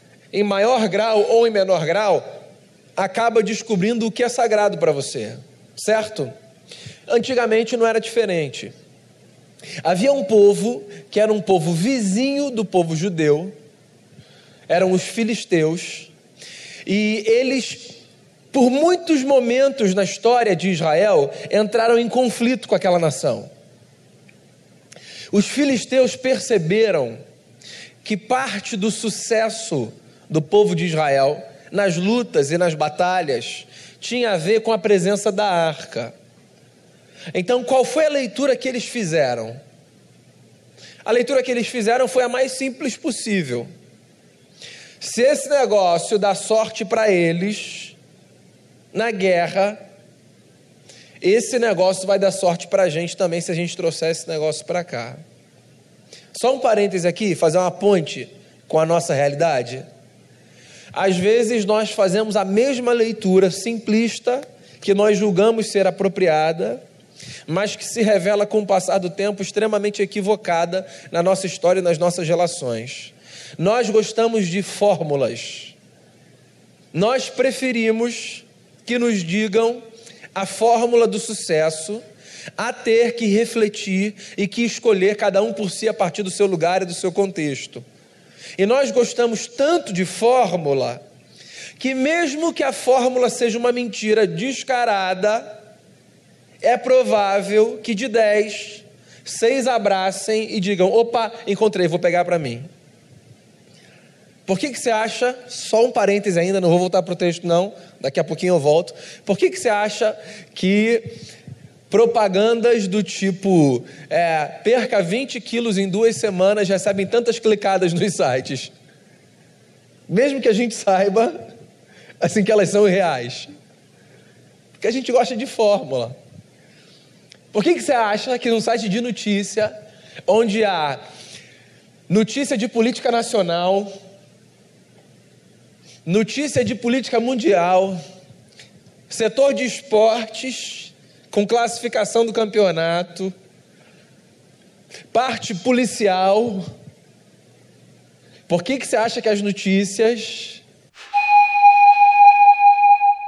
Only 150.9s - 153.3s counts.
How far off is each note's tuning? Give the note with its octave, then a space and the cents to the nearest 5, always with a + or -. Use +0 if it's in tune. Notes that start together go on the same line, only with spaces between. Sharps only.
G#5 -25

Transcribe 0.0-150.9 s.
em maior grau ou em menor grau, acaba descobrindo o que é sagrado para você, certo? Antigamente não era diferente. Havia um povo que era um povo vizinho do povo judeu, eram os filisteus, e eles, por muitos momentos na história de Israel, entraram em conflito com aquela nação. Os filisteus perceberam que parte do sucesso do povo de Israel nas lutas e nas batalhas tinha a ver com a presença da arca. Então, qual foi a leitura que eles fizeram? A leitura que eles fizeram foi a mais simples possível. Se esse negócio dá sorte para eles na guerra, esse negócio vai dar sorte para a gente também se a gente trouxer esse negócio para cá. Só um parêntese aqui, fazer uma ponte com a nossa realidade. Às vezes nós fazemos a mesma leitura simplista que nós julgamos ser apropriada, mas que se revela com o passar do tempo extremamente equivocada na nossa história e nas nossas relações. Nós gostamos de fórmulas. Nós preferimos que nos digam a fórmula do sucesso a ter que refletir e que escolher cada um por si a partir do seu lugar e do seu contexto. E nós gostamos tanto de fórmula que, mesmo que a fórmula seja uma mentira descarada, é provável que de 10, seis abracem e digam: opa, encontrei, vou pegar para mim. Por que, que você acha, só um parêntese ainda, não vou voltar para o texto não, daqui a pouquinho eu volto. Por que, que você acha que propagandas do tipo é, perca 20 quilos em duas semanas recebem tantas clicadas nos sites? Mesmo que a gente saiba, assim que elas são irreais. Porque a gente gosta de fórmula. Por que, que você acha que num site de notícia, onde há notícia de política nacional, notícia de política mundial, setor de esportes, com classificação do campeonato, parte policial. Por que, que você acha que as notícias